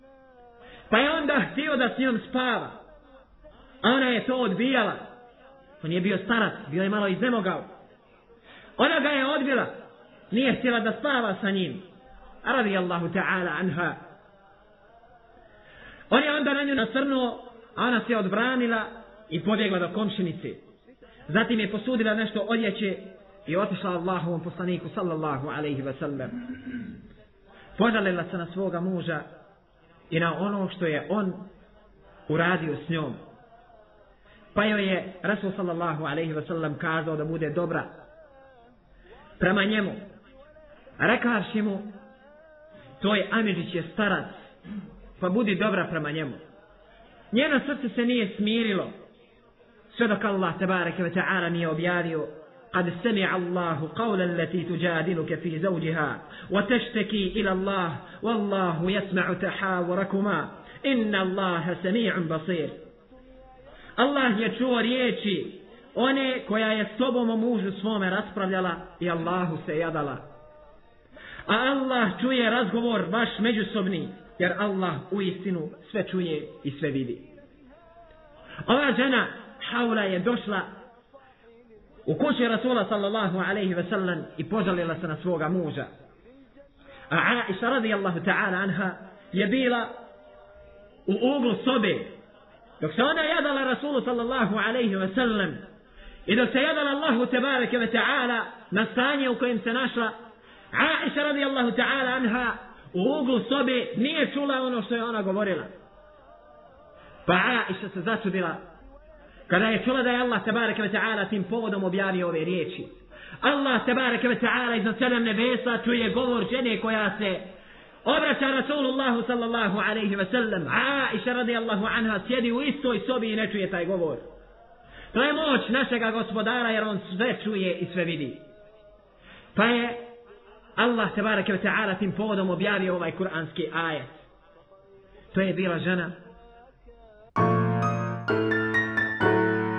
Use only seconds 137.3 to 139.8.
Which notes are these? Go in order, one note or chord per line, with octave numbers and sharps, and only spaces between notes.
A#2 F3 A3 C#6
D#6
A2 A3 F6
A6
A#6
A6
A2 F#3 A3 F#6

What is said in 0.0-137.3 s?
pa je onda htio da s njom spava ona je to odbijala on je bio starac bio je malo iznemogao ona ga je odbila nije htjela da spava sa njim radi Allahu ta'ala anha. On je onda na nju nasrnuo, a ona se odbranila i pobjegla do komšinice. Zatim je posudila nešto odjeće i otišla Allahovom poslaniku sallallahu alaihi wa sallam. Požalila se na svoga muža i na ono što je on uradio s njom Pa joj je Rasul sallallahu alaihi wa sallam kazao da bude dobra prema njemu. Rekavši mu tvoj Amidžić je starac, pa budi dobra prema njemu. Njeno srce se nije smirilo, sve dok Allah tebareke ve ta'ala nije objavio قد سمع الله قول التي تجادلك في زوجها وتشتكي إلى الله والله يسمع تحاوركما إن الله سميع بصير Allah je čuo riječi one koja je s tobom o mužu svome raspravljala i Allahu se jadala. A Allah čuje razgovor vaš međusobni, jer Allah u istinu sve čuje i sve vidi. Ova žena Haula je došla u kući Rasula sallallahu alaihi ve sellem i požalila se na svoga muža. A Aisha radijallahu ta'ala anha je bila u uglu sobe Dok se ona jadala Rasulu sallallahu alaihi wa sallam i dok se jadala Allahu tebareke ve ta'ala na stanje u kojem se našla, Aisha radijallahu ta'ala anha u uglu sobe nije čula ono što je ona govorila. Pa Aisha se začudila kada je čula da je Allah tebareke ve ta'ala tim povodom objavio ove riječi. Allah tebareke ve ta'ala iznad sedam nebesa čuje govor žene koja se obraća Rasulullahu sallallahu alaihi wa sallam. Aisha radijallahu anha sjedi u istoj sobi i ne čuje taj govor. To je moć našega gospodara jer on sve čuje i sve vidi. Pa je Allah tebareke ve ta'ala tim povodom objavio ovaj kuranski ajet. To je bila žena.